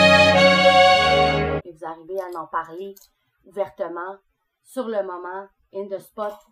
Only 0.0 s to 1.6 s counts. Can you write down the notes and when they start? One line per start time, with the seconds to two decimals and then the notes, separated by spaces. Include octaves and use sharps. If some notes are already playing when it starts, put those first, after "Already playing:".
Already playing: F#2 D#3 F#3 C#4 D#5 G#5
0.36 C#5 F#5
0.90 D#2 D#3 G#3 C#4